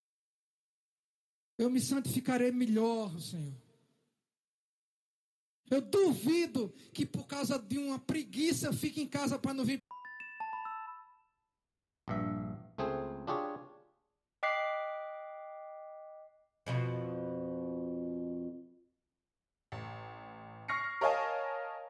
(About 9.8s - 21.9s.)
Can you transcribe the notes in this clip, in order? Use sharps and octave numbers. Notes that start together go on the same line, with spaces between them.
B5
A6
E7
A5
B5
E6
A#1 G2 E5
C#2 A3 C4 G#4 C5
D4 F4 G4 G#4 C#5
D#5 G5 D6 F#6 B6 C7
F2 B2 F3
A1
C#6 F6 A#6 C7 C#7
A#4 C#5 D#5 F5 G#5 A5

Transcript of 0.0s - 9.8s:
Eu me santificarei melhor, Senhor. Eu duvido que por causa de uma preguiça eu fique em casa para não vir